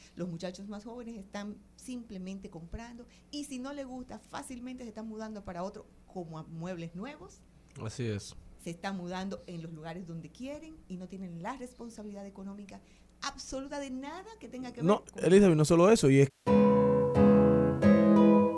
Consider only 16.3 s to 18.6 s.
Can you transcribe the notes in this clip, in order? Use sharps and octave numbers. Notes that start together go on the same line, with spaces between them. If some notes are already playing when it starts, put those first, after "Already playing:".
E2 C#3 G#3 B4
E2 C#3 G#3
G#2 E3 G#3 C#5
B4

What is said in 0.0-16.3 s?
Los muchachos más jóvenes están simplemente comprando y si no les gusta, fácilmente se están mudando para otro como a muebles nuevos Así es. se están mudando en los lugares donde quieren y no tienen la responsabilidad económica absoluta de nada que tenga que ver No, con Elizabeth, no solo eso, y es